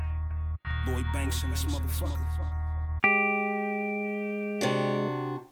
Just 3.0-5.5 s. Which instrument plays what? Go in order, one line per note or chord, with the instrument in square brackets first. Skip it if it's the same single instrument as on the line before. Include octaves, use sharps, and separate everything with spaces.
[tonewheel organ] G#3 [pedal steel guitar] G4
[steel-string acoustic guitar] C3 D4 F#4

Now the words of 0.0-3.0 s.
Lloyd Banks and this motherfucker.